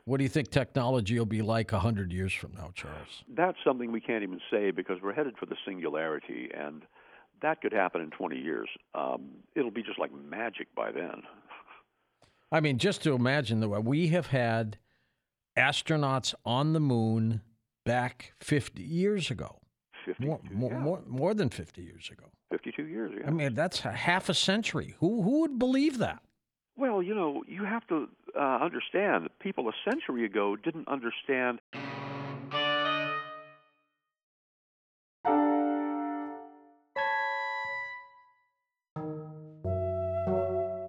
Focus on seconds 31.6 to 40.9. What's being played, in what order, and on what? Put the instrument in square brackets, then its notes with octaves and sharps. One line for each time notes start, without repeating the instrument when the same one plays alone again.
[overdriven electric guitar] A#2 C#3
[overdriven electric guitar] D3 [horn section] D5
[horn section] D#5
[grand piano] D4 G4 A4 F5 F#5 A#5
[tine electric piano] C#5 A5 G#6 [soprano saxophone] B5
[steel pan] D#3
[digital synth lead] F#2 [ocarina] E5
[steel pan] F#3